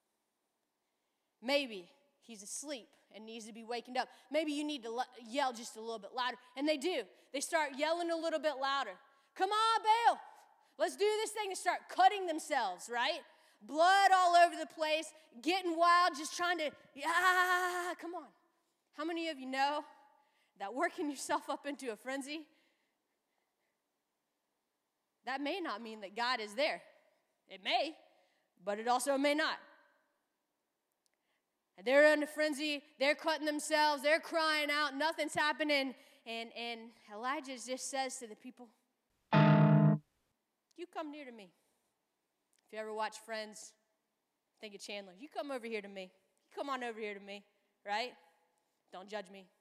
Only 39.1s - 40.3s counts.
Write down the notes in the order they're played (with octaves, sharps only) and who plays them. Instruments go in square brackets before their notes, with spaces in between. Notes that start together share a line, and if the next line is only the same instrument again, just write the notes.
[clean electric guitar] D3 D#3 G#3 D#5 E5 A5